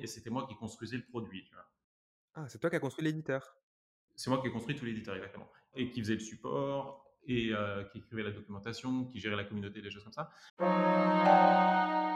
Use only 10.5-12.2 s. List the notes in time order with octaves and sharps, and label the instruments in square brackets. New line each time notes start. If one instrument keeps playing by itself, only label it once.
[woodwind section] F3 F#3 [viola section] D#4 [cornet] C#5
[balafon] D5 G5 A5 [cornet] F#5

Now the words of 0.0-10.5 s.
et c'était moi qui construisais le produit. Tu vois. Ah, c'est toi qui as construit l'éditeur c'est moi qui ai construit tout l'éditeur exactement et qui faisait le support et euh, qui écrivait la documentation, qui gérait la communauté, des choses comme ça.